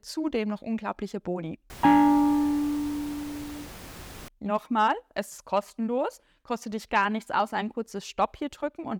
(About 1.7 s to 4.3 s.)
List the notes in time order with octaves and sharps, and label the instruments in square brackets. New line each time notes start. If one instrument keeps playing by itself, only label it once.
[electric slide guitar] D4 G#5 A#5